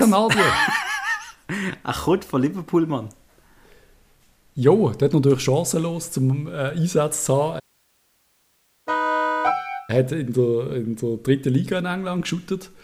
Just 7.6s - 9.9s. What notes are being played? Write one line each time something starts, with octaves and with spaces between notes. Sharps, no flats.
D#4 B4 D#5
F#5 G5 E6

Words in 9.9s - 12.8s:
Er hat in der, in der dritten Liga in England geschootet.